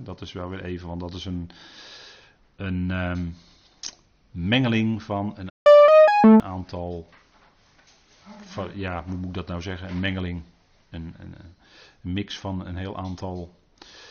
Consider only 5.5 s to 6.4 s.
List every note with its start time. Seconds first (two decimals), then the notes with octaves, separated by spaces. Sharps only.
5.66 D5
5.88 D#5
6.08 G#5
6.24 A3